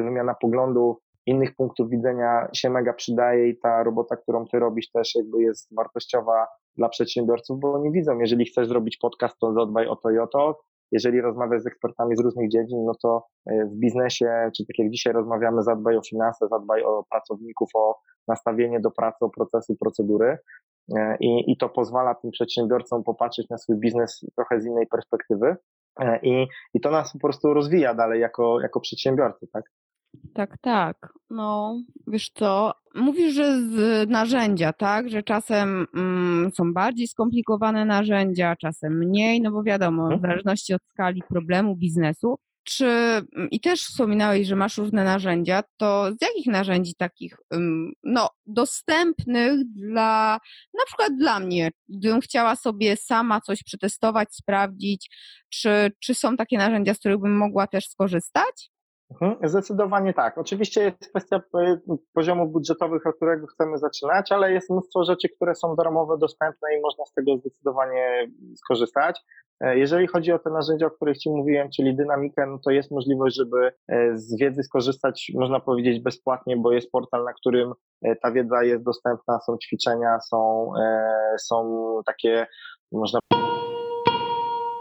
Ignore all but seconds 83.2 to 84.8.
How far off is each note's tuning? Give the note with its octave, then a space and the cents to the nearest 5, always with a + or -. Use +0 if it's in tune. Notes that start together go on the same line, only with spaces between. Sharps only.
A#4 +25
A#4 +20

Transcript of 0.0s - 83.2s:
wymiana poglądów, innych punktów widzenia się mega przydaje i ta robota, którą ty robisz też jakby jest wartościowa dla przedsiębiorców, bo oni widzą, jeżeli chcesz zrobić podcast, to zadbaj o to i o to. Jeżeli rozmawiasz z ekspertami z różnych dziedzin, no to e, w biznesie, czy tak jak dzisiaj rozmawiamy, zadbaj o finanse, zadbaj o pracowników, o nastawienie do pracy, o procesy, procedury. E, I, I to pozwala tym przedsiębiorcom popatrzeć na swój biznes trochę z innej perspektywy. E, I, i to nas po prostu rozwija dalej jako, jako przedsiębiorcy, tak? Tak, tak. No, wiesz co, mówisz, że z narzędzia, tak? Że czasem mm, są bardziej skomplikowane narzędzia, czasem mniej, no bo wiadomo, w mhm. zależności od skali problemu biznesu. czy i też wspominałeś, że masz różne narzędzia, to z jakich narzędzi takich no, dostępnych dla, na przykład dla mnie, gdybym chciała sobie sama coś przetestować, sprawdzić, czy, czy są takie narzędzia, z których bym mogła też skorzystać? Mhm, zdecydowanie tak. Oczywiście jest kwestia e, poziomów budżetowych, od którego chcemy zaczynać, ale jest mnóstwo rzeczy, które są darmowe, dostępne i można z tego zdecydowanie skorzystać. E, jeżeli chodzi o te narzędzia, o których Ci mówiłem, czyli dynamikę, no to jest możliwość, żeby e, z wiedzy skorzystać, można powiedzieć, bezpłatnie, bo jest portal, na którym ta wiedza jest dostępna, są ćwiczenia, są, są takie można